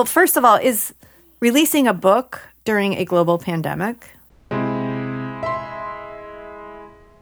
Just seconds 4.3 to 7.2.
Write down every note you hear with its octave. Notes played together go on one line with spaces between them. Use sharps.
C3 G#3 C4 E4
E5 C6